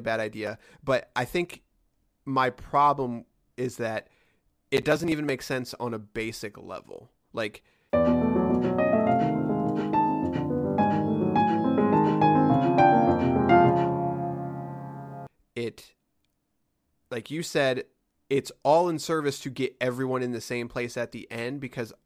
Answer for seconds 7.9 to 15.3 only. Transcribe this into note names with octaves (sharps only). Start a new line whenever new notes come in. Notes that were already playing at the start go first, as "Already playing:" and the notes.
E2 D5
B2
A3
F#3
B2
F#3
C#4 D#5
A3 E5
C3 F5
D#3
C4
G#3
D#3
G#3
D#4 A5
C4
F2
D3
B3
G3
G#2 G#5
D#3
A3
F#3
A2 G#5
E3
C4
G#3
D#3 A5
G#3
D#3 G#5
C4
C#3
F3
D4 G5
A#3
F2
C3
G#3
F3 F5
C#3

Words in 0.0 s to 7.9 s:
bad idea. But I think my problem is that it doesn't even make sense on a basic level. Like